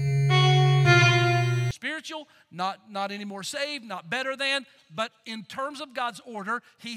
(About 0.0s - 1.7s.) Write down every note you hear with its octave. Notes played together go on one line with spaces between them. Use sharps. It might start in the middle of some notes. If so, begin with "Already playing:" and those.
Already playing: C#3
F#4
B2 F4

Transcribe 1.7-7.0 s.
spiritual, not, not any more saved, not better than, but in terms of God's order, He